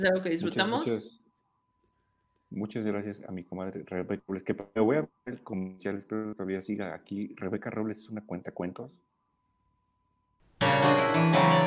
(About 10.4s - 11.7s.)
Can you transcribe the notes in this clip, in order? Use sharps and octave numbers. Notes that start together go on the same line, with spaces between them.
G2 A#2 C#3 D4 C#5
D4 F#4 G#4 C5 D#5
E4
E3
C#3 E3 F#3 G#3 C4 C#4
C#5 D5